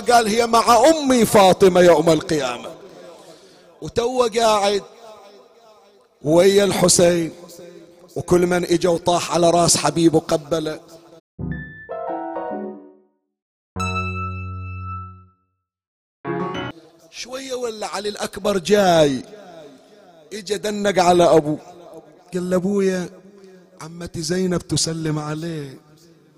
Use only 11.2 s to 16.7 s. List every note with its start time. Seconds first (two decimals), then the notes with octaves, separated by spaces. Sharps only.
11.39 C2 G2 D3 D#3 F3 B3
11.52 A6
11.89 A#4 C5 E5 F5
12.07 E4 E5 F#5 G5 A#5
12.35 B4 C#5 D#5 F#5 A#5
12.51 G#3 D4 F#4
13.76 F#2 E6
16.25 C#3 F3
16.40 F#3 C#6
16.54 B1 C#4 F#7